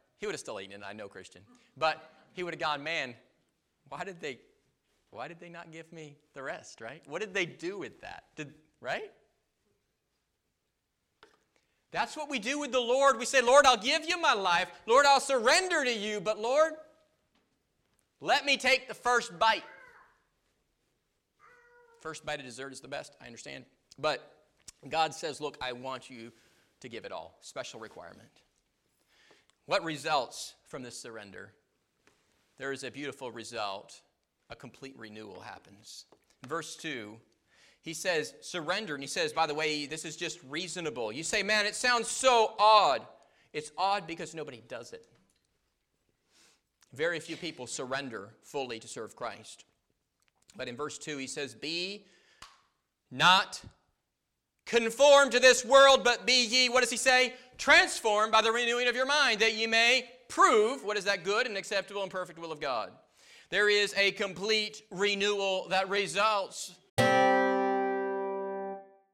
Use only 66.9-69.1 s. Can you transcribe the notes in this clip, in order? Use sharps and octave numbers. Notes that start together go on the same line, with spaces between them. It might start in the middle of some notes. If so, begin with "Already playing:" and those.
G3 C4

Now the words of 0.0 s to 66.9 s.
he would have still eaten it, I know Christian. But he would have gone, man, why did they why did they not give me the rest, right? What did they do with that? Did right? That's what we do with the Lord. We say, Lord, I'll give you my life. Lord, I'll surrender to you. But Lord, let me take the first bite. First bite of dessert is the best, I understand. But God says, Look, I want you to give it all. Special requirement. What results from this surrender? There is a beautiful result. A complete renewal happens. Verse 2 he says surrender. And he says, by the way, this is just reasonable. You say, man, it sounds so odd. It's odd because nobody does it. Very few people surrender fully to serve Christ. But in verse 2, he says, Be not conformed to this world, but be ye, what does he say? Transformed by the renewing of your mind, that ye may prove what is that good and acceptable and perfect will of God. There is a complete renewal that results